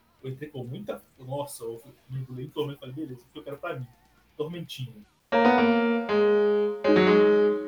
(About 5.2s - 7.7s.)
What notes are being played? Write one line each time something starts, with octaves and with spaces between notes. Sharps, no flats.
A#3 C#5 F5 A#5
B3
A#3
G#3
G#3 D#4 F#4 C#5
F#3
G#3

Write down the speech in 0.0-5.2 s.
Eu entrei com muita. Nossa, eu mergulhei em Tormenta e falei, beleza, o que eu quero pra mim? Tormentinho.